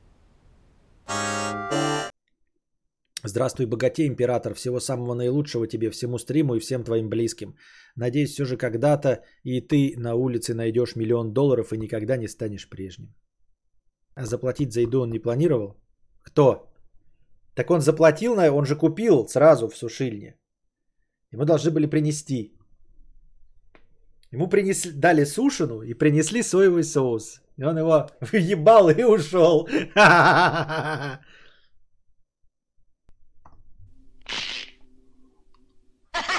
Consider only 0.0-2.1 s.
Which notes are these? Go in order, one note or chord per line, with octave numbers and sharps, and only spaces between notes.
G#2 C#4 D#4 G4 C#5 F5
A2 D3 C4 D5